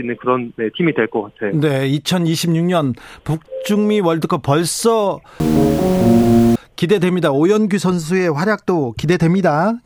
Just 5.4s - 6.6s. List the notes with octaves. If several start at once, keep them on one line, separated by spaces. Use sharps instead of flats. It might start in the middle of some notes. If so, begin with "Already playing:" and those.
Already playing: D#2
C#3
F#3
A#2
A#2